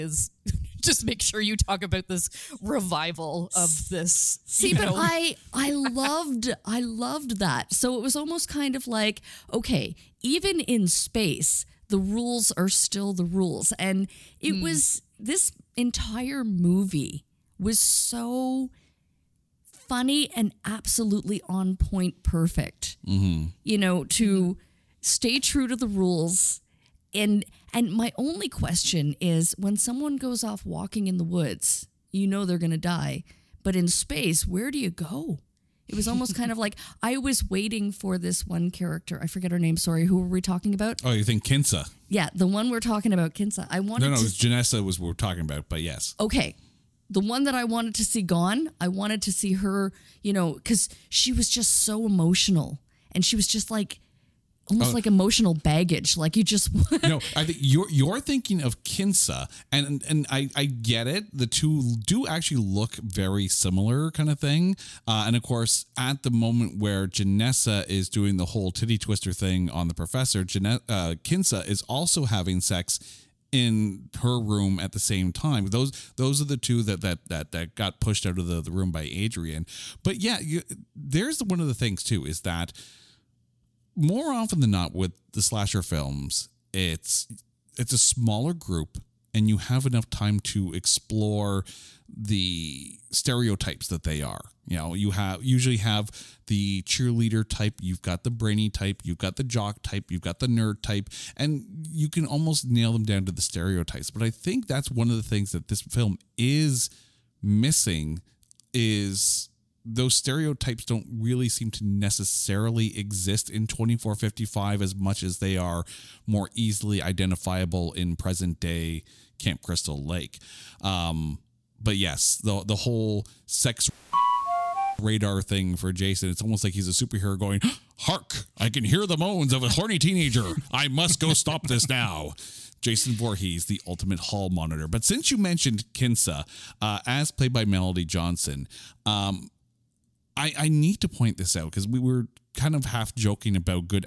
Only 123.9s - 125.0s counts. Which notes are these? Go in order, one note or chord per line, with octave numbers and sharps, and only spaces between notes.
B5 C#6
F5
G5